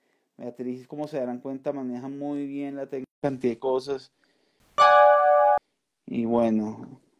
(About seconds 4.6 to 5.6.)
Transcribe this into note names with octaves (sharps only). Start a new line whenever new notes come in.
D5 F#5 G#5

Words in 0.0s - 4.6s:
Beatriz, como se darán cuenta, maneja muy bien la cantidad de cosas.